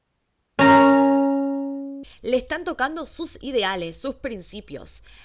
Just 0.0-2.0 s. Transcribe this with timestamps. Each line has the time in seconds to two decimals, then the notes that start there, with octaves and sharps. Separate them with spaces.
0.59 C#4 A#5